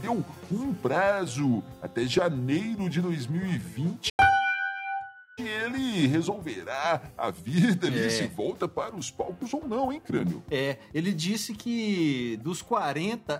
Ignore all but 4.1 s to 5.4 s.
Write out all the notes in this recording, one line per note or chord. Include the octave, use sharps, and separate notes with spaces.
G5 F#6